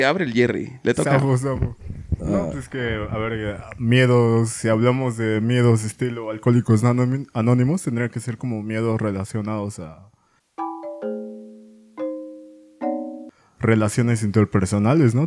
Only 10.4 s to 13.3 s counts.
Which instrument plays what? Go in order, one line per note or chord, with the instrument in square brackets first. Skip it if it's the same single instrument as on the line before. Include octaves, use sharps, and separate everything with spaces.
[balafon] E4 G5 G#5 B5 D6
D5
A3 G#4 C5
D#4 C5
B3 C4 D#4 C#5 D5 F#5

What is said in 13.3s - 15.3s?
relaciones interpersonales, ¿no?